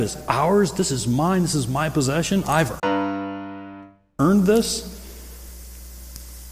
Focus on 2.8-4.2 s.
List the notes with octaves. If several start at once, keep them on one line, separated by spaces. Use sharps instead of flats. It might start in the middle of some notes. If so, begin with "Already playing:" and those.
G2 D4 B4 A#5